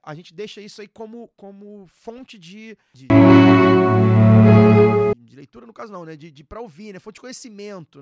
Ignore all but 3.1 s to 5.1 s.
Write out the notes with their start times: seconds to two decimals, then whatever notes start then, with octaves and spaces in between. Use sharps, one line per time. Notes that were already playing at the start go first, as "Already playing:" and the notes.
Already playing: A2 F#3 C#4 E4
3.25 F#4
3.84 A2 F#3 A3
4.44 G#4